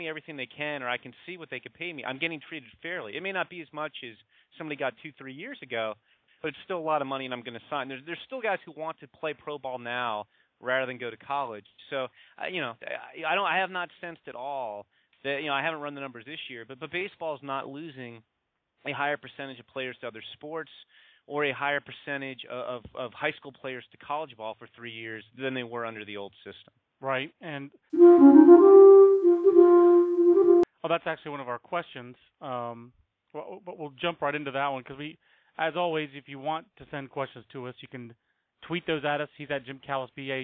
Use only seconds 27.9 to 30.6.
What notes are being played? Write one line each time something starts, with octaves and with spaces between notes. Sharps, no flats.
D#4
F4
C#4
D#4
F4
G4
F4
G4
F4
F4
F4
G4
F4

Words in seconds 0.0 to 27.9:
me everything they can, or I can see what they could pay me, I'm getting treated fairly. It may not be as much as somebody got two, three years ago, but it's still a lot of money, and I'm going to sign. There's there's still guys who want to play pro ball now rather than go to college. So uh, you know, I, I don't I have not sensed at all that you know I haven't run the numbers this year, but but baseball is not losing a higher percentage of players to other sports or a higher percentage of, of high school players to college ball for three years than they were under the old system. Right, and